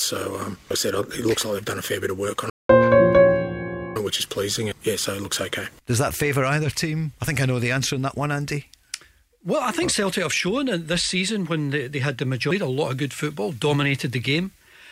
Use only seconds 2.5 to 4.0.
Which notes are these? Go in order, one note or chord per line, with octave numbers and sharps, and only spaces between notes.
A#2 C5
C#5
F3
C#5